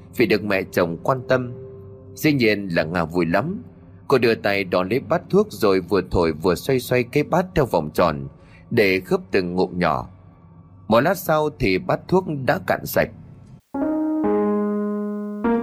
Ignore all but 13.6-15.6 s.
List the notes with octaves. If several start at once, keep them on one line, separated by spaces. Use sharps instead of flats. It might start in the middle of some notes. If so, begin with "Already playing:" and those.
C#4
D#4
G#3
A#3